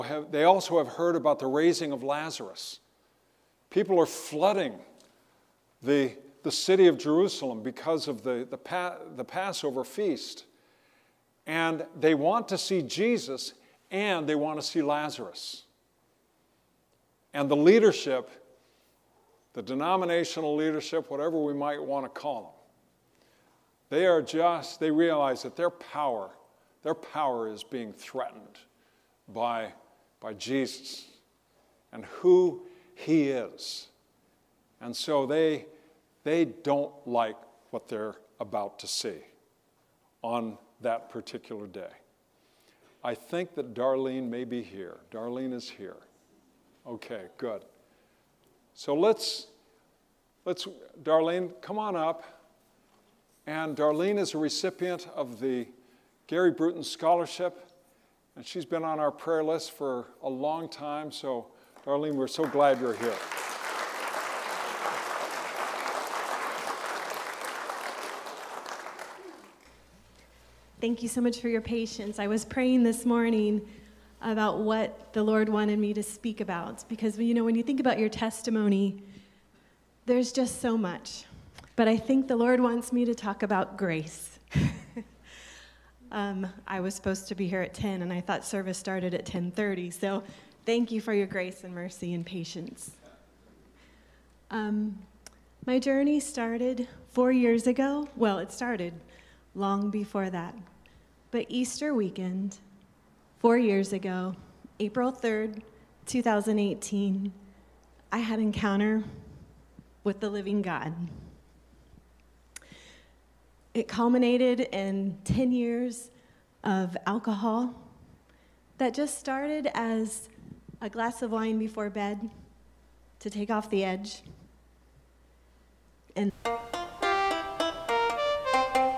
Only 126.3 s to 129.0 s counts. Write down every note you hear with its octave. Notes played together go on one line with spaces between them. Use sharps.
A#3
F4
F4 G4
E4
E4
A#3 A#4
A#3
D5
C5
C4
C4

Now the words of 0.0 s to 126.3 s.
have, they also have heard about the raising of Lazarus. People are flooding the, the city of Jerusalem because of the, the, pa- the Passover feast. And they want to see Jesus and they want to see Lazarus. And the leadership, the denominational leadership, whatever we might want to call them, they are just, they realize that their power, their power is being threatened by, by Jesus and who he is. And so they, they don't like what they're about to see on that particular day. I think that Darlene may be here. Darlene is here. Okay, good. So let's, let's, Darlene, come on up. And Darlene is a recipient of the Gary Bruton Scholarship, and she's been on our prayer list for a long time. So, Darlene, we're so glad you're here. Thank you so much for your patience. I was praying this morning about what the Lord wanted me to speak about because, you know, when you think about your testimony, there's just so much. But I think the Lord wants me to talk about grace. um, I was supposed to be here at 10, and I thought service started at 10:30. So, thank you for your grace and mercy and patience. Um, my journey started four years ago. Well, it started long before that. But Easter weekend, four years ago, April 3rd, 2018, I had encounter with the living God. It culminated in 10 years of alcohol that just started as a glass of wine before bed to take off the edge, and